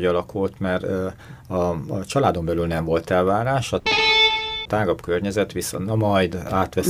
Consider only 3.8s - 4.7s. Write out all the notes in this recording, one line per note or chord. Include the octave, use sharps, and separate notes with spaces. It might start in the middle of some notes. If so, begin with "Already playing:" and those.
A4
G#4
A4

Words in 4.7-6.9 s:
tágabb környezet viszont na majd átveszi